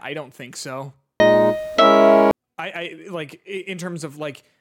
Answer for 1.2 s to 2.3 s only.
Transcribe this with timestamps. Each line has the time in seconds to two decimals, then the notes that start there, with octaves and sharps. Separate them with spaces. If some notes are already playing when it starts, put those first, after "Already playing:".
Already playing: A#2 G#3 D#4 D#5
1.78 G#3 C#4 E4 A#4 C#5 E5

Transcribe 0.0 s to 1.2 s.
I don't think so.